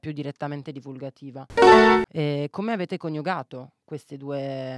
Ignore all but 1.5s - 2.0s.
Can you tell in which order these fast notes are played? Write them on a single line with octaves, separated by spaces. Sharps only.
A#4 F#4 A4 A3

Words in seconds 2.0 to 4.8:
E come avete coniugato queste due...